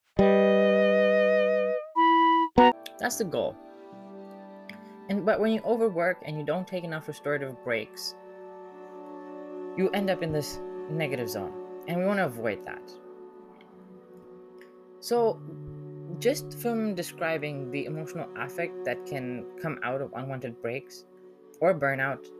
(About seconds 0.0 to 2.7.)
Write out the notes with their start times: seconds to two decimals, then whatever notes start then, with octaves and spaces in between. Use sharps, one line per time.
0.19 G3 B4 D#5
1.96 E4 B5
2.58 B3 F#4 A#5